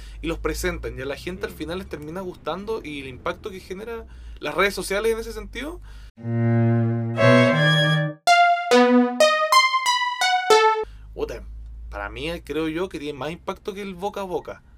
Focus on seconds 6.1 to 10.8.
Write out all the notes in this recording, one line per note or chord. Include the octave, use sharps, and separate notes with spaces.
A#2
B2 C5 C#5 E5
D#3 D5 G#6
F5
B3
D#5
C6
B5
F#5
A4